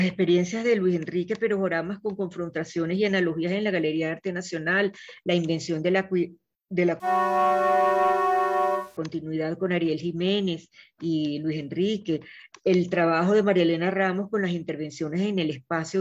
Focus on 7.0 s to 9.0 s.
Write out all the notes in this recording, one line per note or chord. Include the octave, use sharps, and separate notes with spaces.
G3 F#4